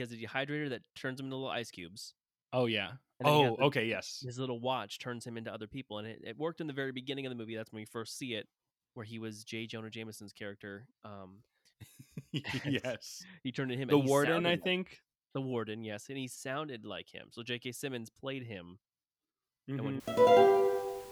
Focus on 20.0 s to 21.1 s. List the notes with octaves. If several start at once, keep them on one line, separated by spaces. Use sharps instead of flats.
E5
B4
F5
G4